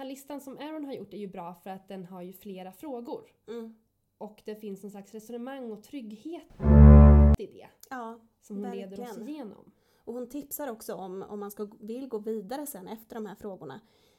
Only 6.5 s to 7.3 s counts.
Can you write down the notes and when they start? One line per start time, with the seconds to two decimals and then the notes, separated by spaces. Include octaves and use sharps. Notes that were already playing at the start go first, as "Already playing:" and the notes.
6.65 D2